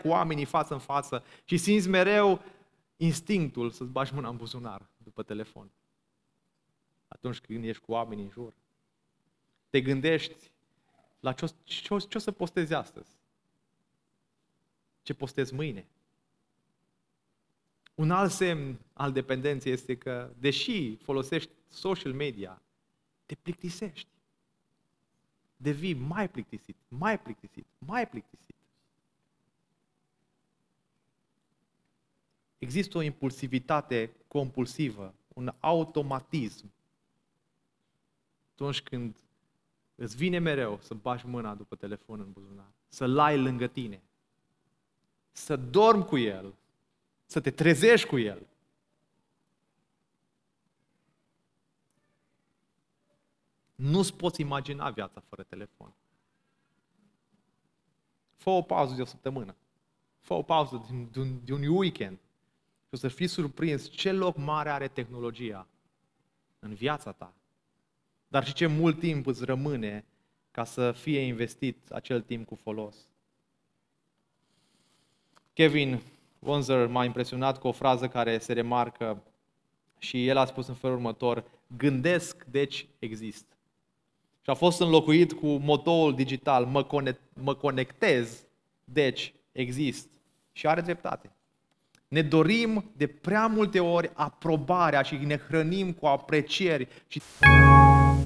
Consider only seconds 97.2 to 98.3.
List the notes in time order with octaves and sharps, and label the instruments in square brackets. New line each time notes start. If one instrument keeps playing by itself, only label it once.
[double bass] D#2 C#3 [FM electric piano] G#5 C#6